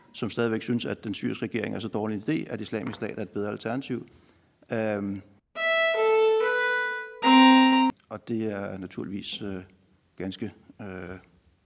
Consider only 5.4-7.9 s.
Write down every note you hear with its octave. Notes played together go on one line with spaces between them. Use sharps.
E5
A4
B4
C4 A#5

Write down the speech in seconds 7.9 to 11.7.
og det er naturligvis øh, ganske, øh,